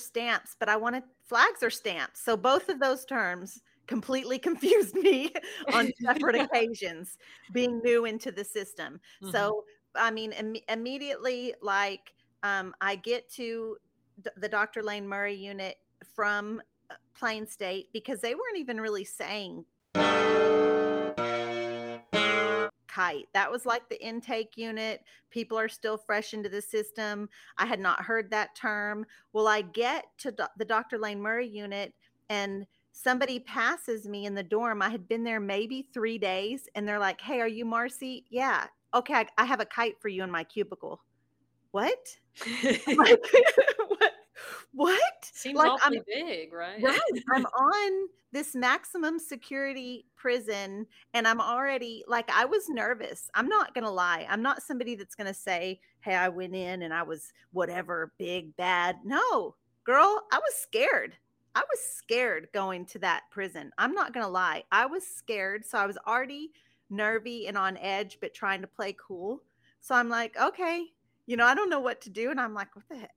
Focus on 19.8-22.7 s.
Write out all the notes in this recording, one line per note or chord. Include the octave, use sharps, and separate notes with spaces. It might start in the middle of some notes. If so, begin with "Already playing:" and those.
G2 B2 A3
A#2
A2 G#3